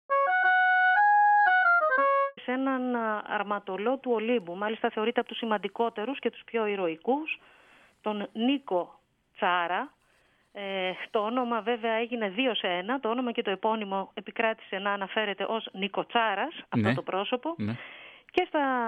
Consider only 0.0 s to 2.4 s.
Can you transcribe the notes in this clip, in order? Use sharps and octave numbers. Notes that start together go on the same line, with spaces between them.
C#5
F#5
F#5
G#5
F#5
F5
D#5
C5
C#5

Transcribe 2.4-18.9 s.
σε έναν α, αρματολό του Ολύμπου. Μάλιστα θεωρείται από τους σημαντικότερους και τους πιο ηρωικούς τον Νίκο Τσάρα ε, το όνομα βέβαια έγινε δύο σε ένα. Το όνομα και το επώνυμο επικράτησε να αναφέρεται ως Νικοτσάρας, αυτό Ναι. το πρόσωπο. Ναι. Και στα